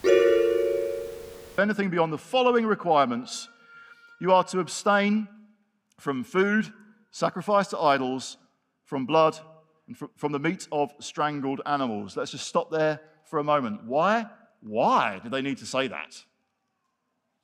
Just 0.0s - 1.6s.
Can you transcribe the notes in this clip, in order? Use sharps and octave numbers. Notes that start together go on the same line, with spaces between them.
F4 F#4 A4 A#4 C#5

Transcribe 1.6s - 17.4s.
anything beyond the following requirements. You are to abstain from food sacrificed to idols, from blood, and from the meat of strangled animals. Let's just stop there for a moment. Why? Why do they need to say that?